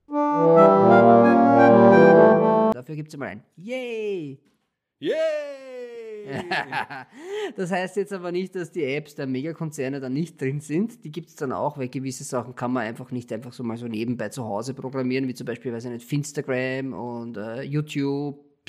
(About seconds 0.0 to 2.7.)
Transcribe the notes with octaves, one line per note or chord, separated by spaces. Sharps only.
D4
E3
G3 E5
A#2
F5
A#3
C#4 G#5
A#2
G5
G3
E3 G5
A3
A3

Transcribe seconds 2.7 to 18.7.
Dafür gibt's einmal ein Yay! Yay! das heißt jetzt aber nicht, dass die Apps der Megakonzerne da nicht drin sind. Die gibt's dann auch, weil gewisse Sachen kann man einfach nicht einfach so mal so nebenbei zu Hause programmieren, wie zum Beispiel, weiß ich nicht, Finstagram und äh, YouTube